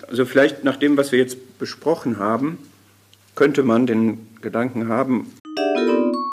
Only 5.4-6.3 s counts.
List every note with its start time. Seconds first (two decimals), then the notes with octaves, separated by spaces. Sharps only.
5.45 D#4
5.57 D4 G4 G#4 D5 E5 F#5
5.75 B3 E4 F4 G4 A4 A#4
5.87 B3 C4 D#4 F4 D5 B5
6.14 C#6